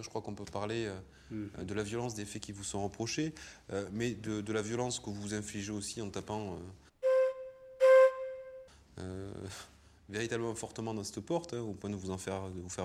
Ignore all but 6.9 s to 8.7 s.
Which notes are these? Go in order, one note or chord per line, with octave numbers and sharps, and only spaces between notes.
C5
C5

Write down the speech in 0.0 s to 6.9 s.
Je crois qu'on peut parler euh, euh, de la violence des faits qui vous sont reprochés, euh, mais de, de la violence que vous infligez aussi en tapant